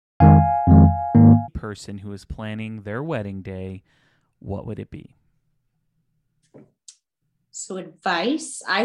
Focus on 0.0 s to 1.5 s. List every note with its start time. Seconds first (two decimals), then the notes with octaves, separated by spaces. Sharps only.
0.20 F2 D#3 G#3 F5 G#5
0.68 F2 D#3 G#3
1.15 G#2 D#3 A#3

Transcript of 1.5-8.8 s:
person who is planning their wedding day, what would it be? So, advice, I